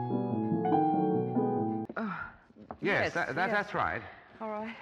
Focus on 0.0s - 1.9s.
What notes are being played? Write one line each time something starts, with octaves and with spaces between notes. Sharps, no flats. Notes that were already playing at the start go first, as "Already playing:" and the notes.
Already playing: B2 G#5
G3 B3
A2
F3 A3
F#5
D#3 G5
F#3 A3
B2
G#3 B3
A2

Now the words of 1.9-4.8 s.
Uh, Yes, that, that, yes. that's right. All right.